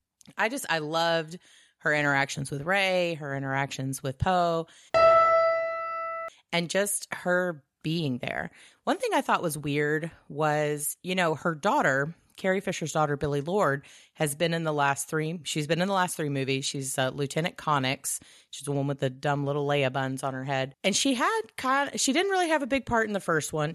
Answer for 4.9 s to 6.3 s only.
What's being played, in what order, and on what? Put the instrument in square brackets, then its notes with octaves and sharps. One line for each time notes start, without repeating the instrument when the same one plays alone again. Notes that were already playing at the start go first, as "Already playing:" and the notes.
[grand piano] E5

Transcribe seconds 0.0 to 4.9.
I just I loved her interactions with Rey, her interactions with Poe,